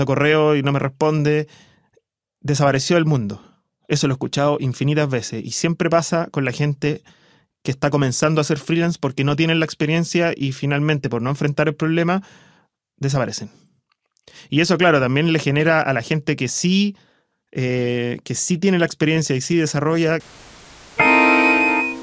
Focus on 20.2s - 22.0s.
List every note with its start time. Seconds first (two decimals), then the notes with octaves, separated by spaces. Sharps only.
21.00 C4 D#4 E4 A4 A#4 F5 D#7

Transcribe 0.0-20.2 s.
correo y no me responde. desapareció del mundo. Eso lo he escuchado infinitas veces y siempre pasa con la gente que está comenzando a ser freelance porque no tienen la experiencia y finalmente por no enfrentar el problema desaparecen. Y eso, claro, también le genera a la gente que sí, eh, que sí tiene la experiencia y sí desarrolla,